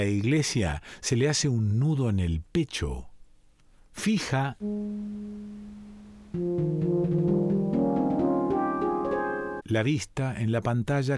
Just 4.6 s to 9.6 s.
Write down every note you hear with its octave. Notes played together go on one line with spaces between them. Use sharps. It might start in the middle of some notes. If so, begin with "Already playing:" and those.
Already playing: G#3
F3
D#3
F3
F3
D#3
F3
G3
G3
A#3 C#4
C4 D#4
D#4
C#4 F4
D#4 G4
F4 G#4
C#5
G#4 C5